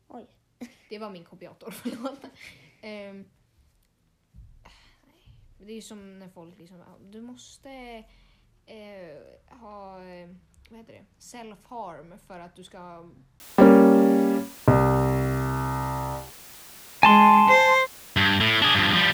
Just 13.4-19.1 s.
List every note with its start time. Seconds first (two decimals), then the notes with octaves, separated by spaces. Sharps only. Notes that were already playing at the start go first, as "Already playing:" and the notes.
13.58 G3 A#3 C#4
14.68 C2
17.03 G#3 G#5 A5 C6
17.48 C5
18.17 G2
18.40 A2
18.62 D4 G#4
18.75 G2 F3
18.94 F3 G3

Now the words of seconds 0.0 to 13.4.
Oj. Det var min kopiator, förlåt. Nej. det är ju som när folk liksom... Du måste eh, ha... Vad heter det? Self-harm för att du ska